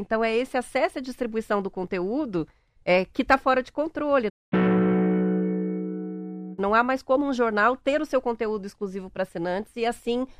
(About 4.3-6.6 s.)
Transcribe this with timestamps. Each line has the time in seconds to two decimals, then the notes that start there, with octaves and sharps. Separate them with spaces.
4.53 F#3 D#4 F#4 A4 B4